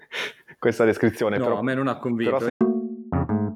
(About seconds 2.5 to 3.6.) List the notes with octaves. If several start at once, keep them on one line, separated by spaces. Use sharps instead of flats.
A3 A#3 F#4
F2 C#3
G#2 A3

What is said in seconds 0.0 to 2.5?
questa descrizione. No, però, a me non ha convinto.